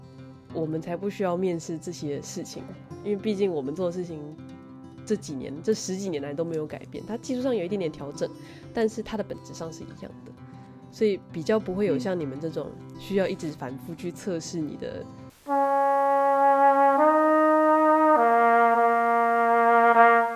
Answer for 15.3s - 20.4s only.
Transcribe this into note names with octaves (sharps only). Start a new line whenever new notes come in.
C#4
D#4
A#3
A#3
A#3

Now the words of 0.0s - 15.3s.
我们才不需要面试这些事情，因为毕竟我们做的事情这几年这十几年来都没有改变，它技术上有一点点调整，但是它的本质上是一样的。所以比较不会有像你们这种需要一直反复去测试你的，